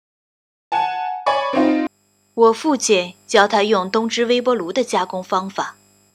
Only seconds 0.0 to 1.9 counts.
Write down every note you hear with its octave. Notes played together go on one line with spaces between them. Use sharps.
F#5 G#5 A5
C#5 D5 G#5 B5 C#6
C4 D#4 F4